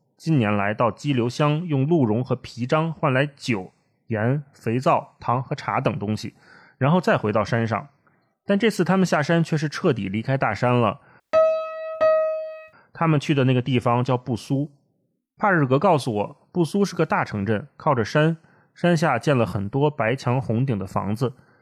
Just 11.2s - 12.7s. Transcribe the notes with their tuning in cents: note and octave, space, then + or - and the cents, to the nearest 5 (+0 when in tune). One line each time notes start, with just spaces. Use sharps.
D#5 +45
D#5 +25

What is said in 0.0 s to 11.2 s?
近年来到激流乡用鹿茸和皮张换来酒、盐、肥皂、糖和茶等东西，然后再回到山上。但这次他们下山却是彻底离开大山了。